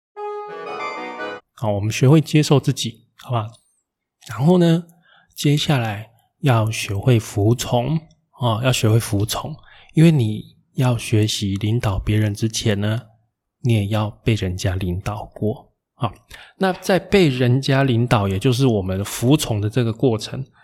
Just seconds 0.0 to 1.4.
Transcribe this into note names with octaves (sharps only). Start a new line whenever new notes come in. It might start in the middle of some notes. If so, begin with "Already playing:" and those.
G#4
F#2 E3
C#2 A2 D5 E5 F#5 D#6
E2 D#5 A5 C6 D6
F#3 B3 D#4
C#2 G#2 D#4 B4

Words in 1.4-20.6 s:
好，我们学会接受自己，好吧？然后呢，接下来要学会服从哦，要学会服从，因为你要学习领导别人之前呢，你也要被人家领导过。好，那在被人家领导，也就是我们服从的这个过程，